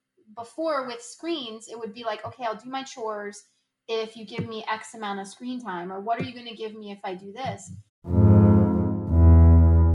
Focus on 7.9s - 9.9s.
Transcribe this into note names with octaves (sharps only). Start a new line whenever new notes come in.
F2 G#2
E2